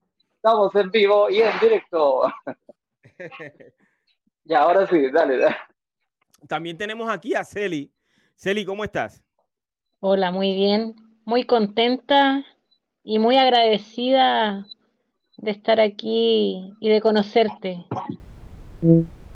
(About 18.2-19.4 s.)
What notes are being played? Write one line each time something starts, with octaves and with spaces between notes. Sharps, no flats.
E3